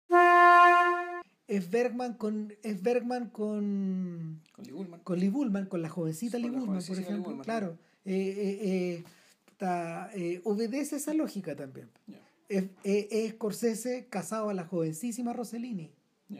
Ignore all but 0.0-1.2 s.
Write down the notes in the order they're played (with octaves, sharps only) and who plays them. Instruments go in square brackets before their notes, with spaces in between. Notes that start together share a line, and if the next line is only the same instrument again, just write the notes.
[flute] F4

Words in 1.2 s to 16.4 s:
Es Bergman con, es Bergman con, Con Lee Bullman. con Lee Bullman, con la jovencita Con Lee Bullman, por Lee ejemplo. Bullman, claro, eh, eh, eh, obedece esa lógica también. Es, es- es Scorsese casado a la jovencísima Rossellini